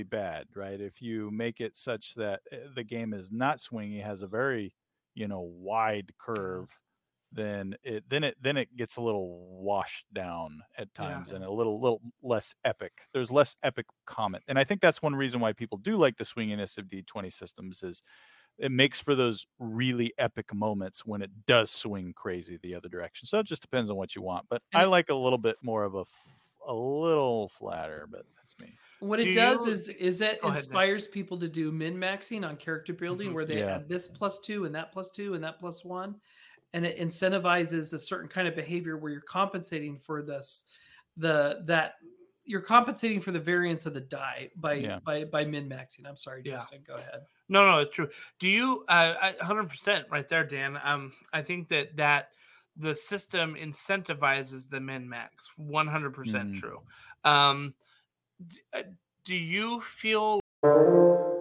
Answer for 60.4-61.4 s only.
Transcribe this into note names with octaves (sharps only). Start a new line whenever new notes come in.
D3
D#3
F3